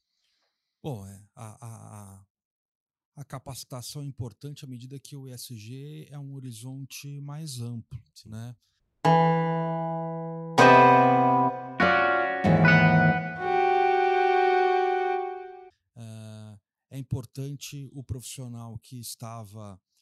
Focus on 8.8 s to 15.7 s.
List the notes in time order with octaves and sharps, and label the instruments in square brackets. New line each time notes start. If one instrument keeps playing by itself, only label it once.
[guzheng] E3
C3 B3 E4 C5 D#5 A5
[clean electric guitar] C#4 F#4 [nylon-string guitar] F4 D5
[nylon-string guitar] D#2 G#2 E3
[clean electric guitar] B4 F#5
[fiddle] F#4 G4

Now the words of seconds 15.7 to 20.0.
É, é importante o profissional que estava